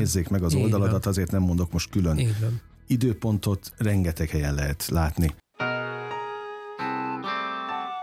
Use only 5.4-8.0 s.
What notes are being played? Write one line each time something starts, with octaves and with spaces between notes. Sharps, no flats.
B2 F#4 G#4 A#4 D#5
A#5
C2 B3 C4 A5
G3 A3 C4 D6
F#5 A5